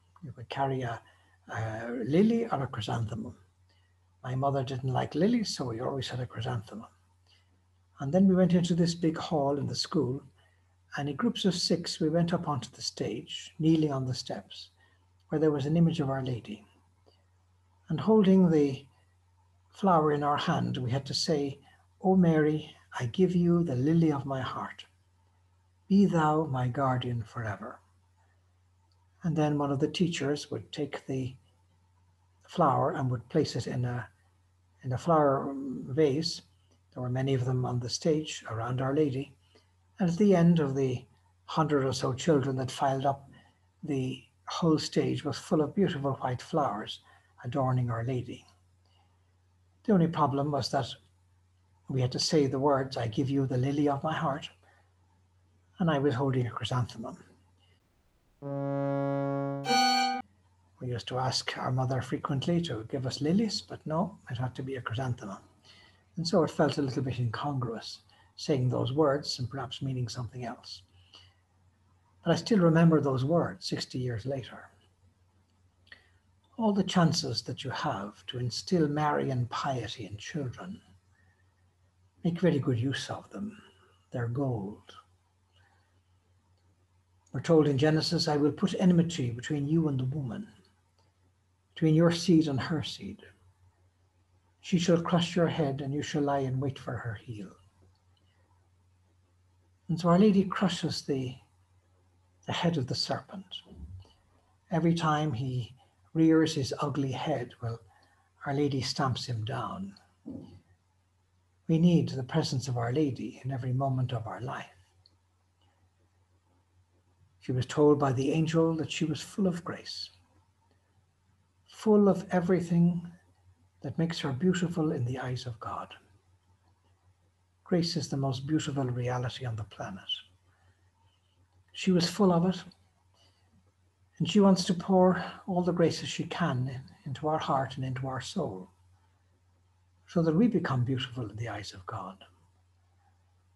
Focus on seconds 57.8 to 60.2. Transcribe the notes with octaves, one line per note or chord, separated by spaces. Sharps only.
C#3
B3 G5 F#6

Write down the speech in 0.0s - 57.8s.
You could carry a, a lily or a chrysanthemum. My mother didn't like lilies, so we always had a chrysanthemum. And then we went into this big hall in the school, and in groups of six, we went up onto the stage, kneeling on the steps, where there was an image of Our Lady. And holding the flower in our hand, we had to say, O Mary, I give you the lily of my heart. Be thou my guardian forever. And then one of the teachers would take the flower and would place it in a in a flower vase. There were many of them on the stage around Our Lady. And at the end of the hundred or so children that filed up, the whole stage was full of beautiful white flowers adorning Our Lady. The only problem was that we had to say the words, I give you the lily of my heart, and I was holding a chrysanthemum.